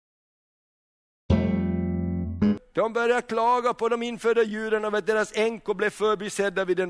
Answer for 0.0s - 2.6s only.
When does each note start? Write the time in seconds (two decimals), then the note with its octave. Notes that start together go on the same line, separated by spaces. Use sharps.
1.30 F2 G3 A3
2.42 G2 G#3